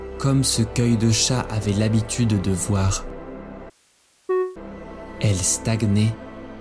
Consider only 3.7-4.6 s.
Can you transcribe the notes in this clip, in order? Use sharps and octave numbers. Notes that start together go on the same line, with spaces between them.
F#4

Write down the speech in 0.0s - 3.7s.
comme ce cueil de chat avait l'habitude de voir.